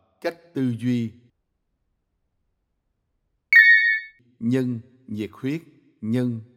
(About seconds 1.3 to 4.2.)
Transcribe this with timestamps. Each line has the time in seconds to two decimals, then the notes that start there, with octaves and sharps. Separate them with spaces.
3.53 C#7
3.56 A#6
3.59 A6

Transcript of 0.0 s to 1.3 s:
cách tư duy